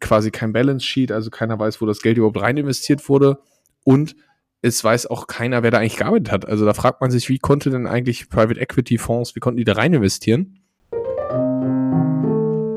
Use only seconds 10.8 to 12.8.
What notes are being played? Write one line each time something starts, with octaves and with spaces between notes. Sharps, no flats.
A#4
C5
D5
C3 D#5
C3
D#3
A3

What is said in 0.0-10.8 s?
quasi kein Balance Sheet, also keiner weiß, wo das Geld überhaupt rein investiert wurde. Und es weiß auch keiner, wer da eigentlich gearbeitet hat. Also da fragt man sich, wie konnte denn eigentlich Private Equity Fonds, wie konnten die da rein investieren?